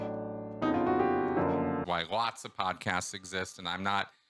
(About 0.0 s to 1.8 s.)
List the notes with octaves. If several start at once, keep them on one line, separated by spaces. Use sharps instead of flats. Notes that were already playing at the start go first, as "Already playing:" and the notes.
Already playing: A1 A2 F#3 D4
F#1 F2 C#3 F#3 B3 D#4
F4
F#4
G4
F#1 F#2 D3 F3 A#3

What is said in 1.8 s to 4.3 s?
why lots of podcasts exist. And I'm not,